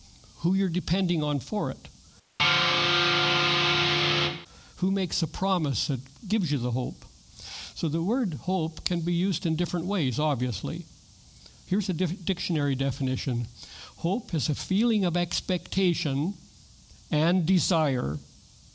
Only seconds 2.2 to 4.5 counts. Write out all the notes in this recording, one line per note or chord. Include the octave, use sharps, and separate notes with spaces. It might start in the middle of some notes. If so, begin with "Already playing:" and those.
D3 F3